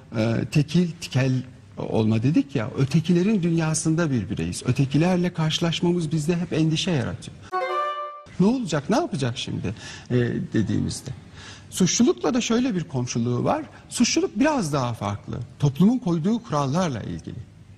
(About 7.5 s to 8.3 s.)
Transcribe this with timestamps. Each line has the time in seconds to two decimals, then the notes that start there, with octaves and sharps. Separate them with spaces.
7.53 F#4
7.61 C5
7.69 D5